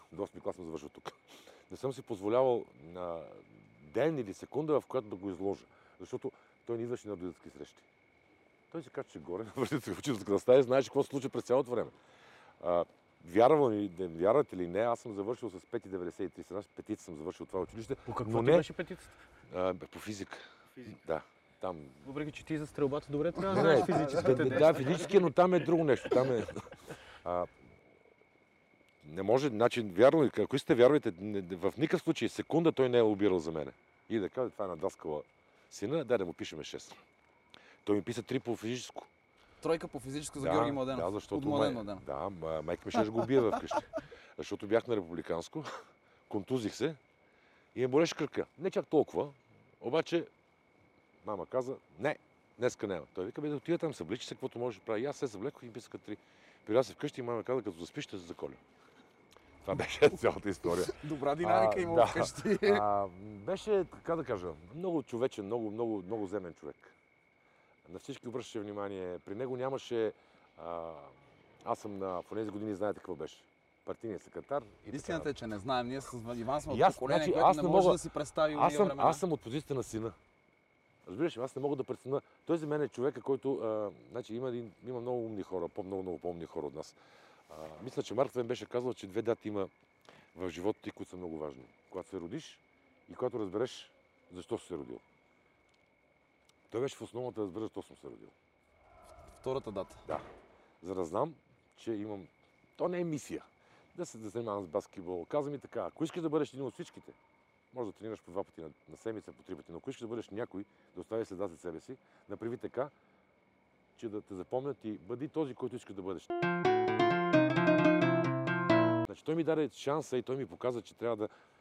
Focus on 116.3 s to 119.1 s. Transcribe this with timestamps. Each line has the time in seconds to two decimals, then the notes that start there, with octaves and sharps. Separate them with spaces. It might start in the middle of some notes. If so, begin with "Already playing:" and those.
Already playing: F4
116.42 F3
116.65 A2 F#4
116.88 A2
116.99 F4
117.10 F3
117.33 C3 D#4
117.50 E4
117.56 F3
117.67 D#4
117.78 F3
117.84 D#4
118.01 C3 E4
118.24 C3
118.47 F3
118.69 A#2 E4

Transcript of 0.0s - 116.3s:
До 8 клас съм завършил тук. Не съм си позволявал на ден или секунда, в която да го изложа. Защото той не идваше на родителски срещи. Той се качеше горе на родителска учителска стая и знаеше какво се случва през цялото време. А, вярвам ли, да не вярвате или не, аз съм завършил с 5,93. Сега с петица съм завършил това училище. По какво не беше петицата? а, по физика. Физика. Да. Там Въпреки, че ти за стрелбата добре трябва да знаеш физическите да, да, физически, но там е друго нещо. Там е... А, не може, значи, вярно, ако сте вярвайте, в никакъв случай секунда той не е лобирал за мене. И да каже, това е надаскала сина, дай да му пишеме 6. Той ми писа 3 по физическо. Тройка по физическо за Георги Младенов. Да, защото От Младен Младенов. да, ма- майка ми ще да го убие вкъщи. Защото бях на републиканско, контузих се и ме болеше кръка. Не чак толкова, обаче мама каза, не, днеска няма. Той вика, бе, да отида там, събличи се, каквото можеш да прави. И аз се съвлекох и им писаха три. Прибра се вкъщи и мама каза, като заспиш, ще се заколя. Това беше цялата история. Добра динамика има да. вкъщи. А, беше, така да кажа, много човечен, много, много, много земен човек. На всички обръщаше внимание. При него нямаше... А, аз съм на... В тези години знаете какво беше. Партийният секретар. И така Истината е, че не знаем. Ние с Иван сме от аз, поколение, значи, което не не може мога- да си представи аз съм, времена. аз съм от позицията на сина. Разбираш аз не мога да преценя. Той за мен е човека, който... А, значи има, има много умни хора, по-много, много по-умни хора от нас. А, мисля, че Марк Твен беше казал, че две дати има в живота ти, които са много важни. Когато се родиш и когато разбереш защо си се родил. Той беше в основата да разбера защо съм се родил. Втората дата. Да. За да знам, че имам... То не е мисия. Да се да занимавам с баскетбол. Каза ми така, ако искаш да бъдеш един от всичките, може да тренираш по два пъти на, на седмица, по три пъти, но ако искаш да бъдеш някой, да остави следа след себе си, направи така, че да те запомнят и бъди този, който искаш да бъдеш.